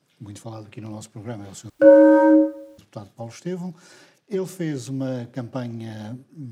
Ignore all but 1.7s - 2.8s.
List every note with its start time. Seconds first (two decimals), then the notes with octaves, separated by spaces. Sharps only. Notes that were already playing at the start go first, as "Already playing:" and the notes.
1.81 D#4 C#5